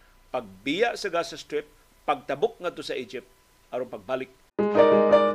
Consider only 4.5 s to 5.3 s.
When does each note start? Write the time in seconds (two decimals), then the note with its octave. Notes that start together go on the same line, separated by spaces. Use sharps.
4.59 G#3
4.75 D#4 A#4 D5
4.92 G#3
5.09 D#4 A#4 D5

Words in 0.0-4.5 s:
pagbiya sa Gaza Strip pagtabok ngadto sa Egypt aron pagbalik